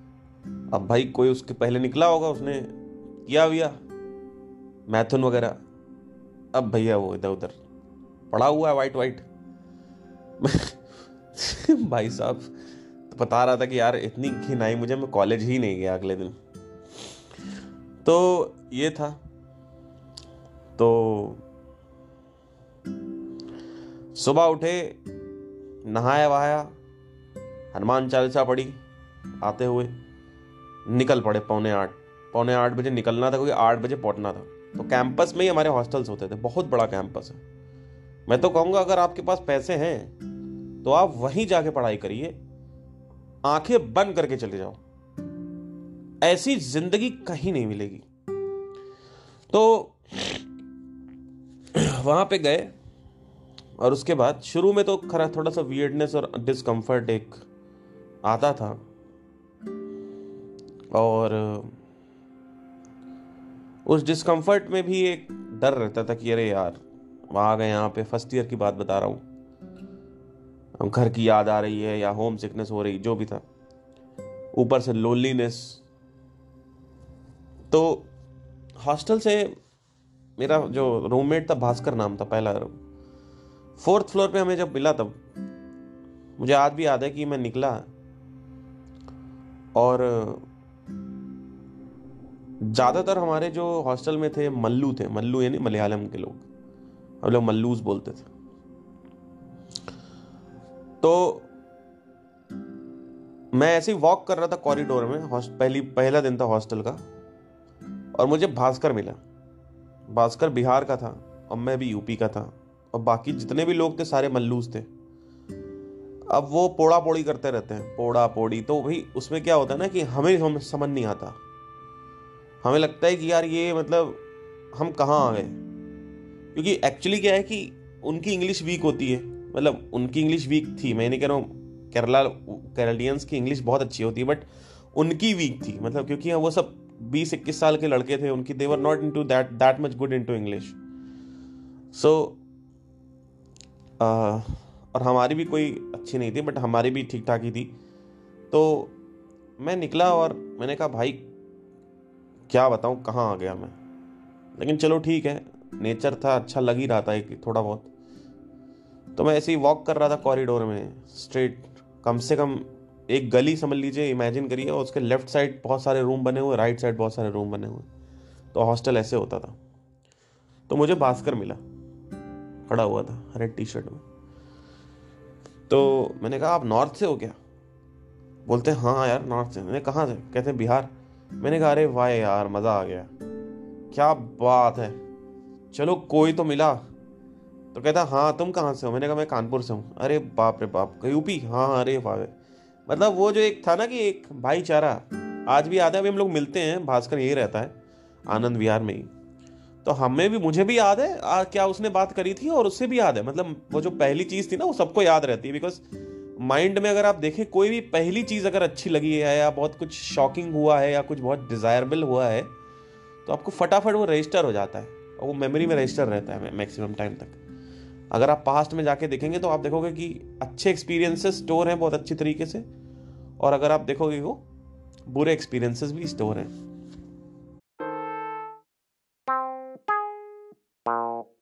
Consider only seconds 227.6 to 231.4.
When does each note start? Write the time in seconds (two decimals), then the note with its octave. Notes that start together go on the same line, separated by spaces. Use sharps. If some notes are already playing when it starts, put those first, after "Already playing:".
227.80 D#3 A4 C5
229.28 C4
229.88 G#4
230.86 A#2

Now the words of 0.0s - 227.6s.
अब भाई कोई उसके पहले निकला होगा, उसने किया भैया मैथुन वगैरह। अब भैया वो इधर उधर। पड़ा हुआ है वाइट वाइट भाई साहब तो बता रहा था कि यार इतनी घिन आई मुझे, मैं कॉलेज ही नहीं गया अगले दिन। तो ये था। तो सुबह उठे, नहाया वहाया, हनुमान चालीसा पढ़ी, आते हुए निकल पड़े पौने आठ। पौने आठ बजे निकलना था, क्योंकि आठ बजे पहुँचना था। तो कैंपस में ही हमारे हॉस्टल्स होते थे, बहुत बड़ा कैंपस है। मैं तो कहूँगा, अगर आपके पास पैसे हैं तो आप वहीं जाके पढ़ाई करिए, आँखें बंद करके चले जाओ। ऐसी ज़िंदगी कहीं नहीं मिलेगी। तो वहाँ पे गए, और उसके बाद शुरू में तो खरा थोड़ा सा वियर्डनेस और डिस्कम्फर्ट एक आता था। और उस डिस्कम्फर्ट में भी एक डर रहता था कि अरे यार आ गए यहाँ पे फ़र्स्ट ईयर की बात बता रहा हूँ। घर की याद आ रही है या होम सिकनेस हो रही, जो भी था। ऊपर से लोनलीनेस तो हॉस्टल से मेरा जो रूममेट था, भास्कर नाम था, पहला फोर्थ फ्लोर पे हमें जब मिला तब, मुझे आज भी याद है कि मैं निकला और ज़्यादातर हमारे जो हॉस्टल में थे, मल्लू थे। मल्लू यानी मलयालम के लोग। हम लोग मल्लूस बोलते थे। तो मैं ऐसे ही वॉक कर रहा था कॉरिडोर में पहली, पहला दिन था हॉस्टल का। और मुझे भास्कर मिला। भास्कर बिहार का था और मैं भी यूपी का था। और बाकी जितने भी लोग थे, सारे मल्लूस थे। अब वो पोड़ा पोड़ी करते रहते हैं। पोड़ा पोड़ी तो भाई उसमें क्या होता है ना कि हमें, हम समझ नहीं आता। हमें लगता है कि यार ये मतलब हम कहाँ आ गए? क्योंकि एक्चुअली क्या है कि उनकी इंग्लिश वीक होती है। मतलब उनकी इंग्लिश वीक थी। मैं नहीं कह रहा हूँ केरला केरलियंस की इंग्लिश बहुत अच्छी होती है बट उनकी वीक थी। मतलब क्योंकि वो सब बीस, इक्कीस साल के लड़के थे, उनकी they were not into that that much good into English so और हमारी भी कोई अच्छी नहीं थी बट हमारी भी ठीक ठाक ही थी। तो मैं निकला और मैंने कहा, भाई क्या बताऊँ, कहाँ आ गया मैं? लेकिन चलो ठीक है नेचर था अच्छा लग ही रहा था एक, थोड़ा बहुत। तो मैं ऐसे ही वॉक कर रहा था कॉरिडोर में स्ट्रेट कम से कम एक गली समझ लीजिए इमेजिन करिए, और उसके लेफ़्ट साइड बहुत सारे रूम बने हुए राइट साइड बहुत सारे रूम बने हुए। तो हॉस्टल ऐसे होता था। तो मुझे भास्कर मिला, खड़ा हुआ था रेड टी शर्ट में। तो मैंने कहा, आप नॉर्थ से हो क्या? बोलते हाँ यार नॉर्थ से। मैंने कहाँ से? कहते, बिहार। मैंने कहा अरे वाह यार मज़ा आ गया। क्या बात है। चलो कोई तो मिला। तो कहता हाँ तुम कहाँ से हो? मैंने कहा मैं कानपुर से हूँ। अरे बाप रे बाप यूपी? हाँ हाँ अरे वाह। मतलब वो जो एक था ना कि एक भाईचारा आज भी याद है अभी हम लोग मिलते हैं भास्कर यही रहता है आनंद विहार में ही। तो हमें भी मुझे भी याद है आ, क्या उसने बात करी थी और उससे भी याद है। मतलब वो जो पहली चीज़ थी ना वो सबको याद रहती है बिकॉज़ माइंड में अगर आप देखें, कोई भी पहली चीज़ अगर अच्छी लगी है या बहुत कुछ शॉकिंग हुआ है या कुछ बहुत डिज़ायरेबल हुआ है तो आपको फटाफट वो रजिस्टर हो जाता है और वो मेमोरी में रजिस्टर रहता है मैक्सिमम टाइम तक। अगर आप पास्ट में जाके देखेंगे तो आप देखोगे कि अच्छे एक्सपीरियंसेस स्टोर हैं बहुत अच्छी तरीके से और अगर आप देखोगे वो बुरे एक्सपीरियंसेस भी स्टोर हैं।